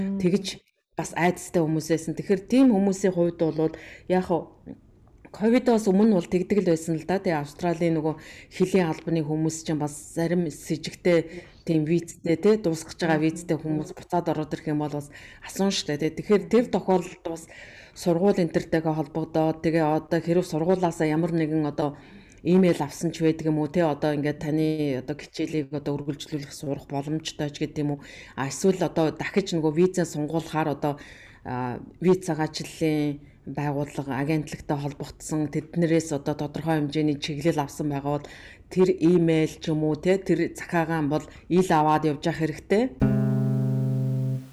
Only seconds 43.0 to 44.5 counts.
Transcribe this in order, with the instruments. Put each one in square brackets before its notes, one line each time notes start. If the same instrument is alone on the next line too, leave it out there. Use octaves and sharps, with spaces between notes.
[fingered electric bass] C3 G#3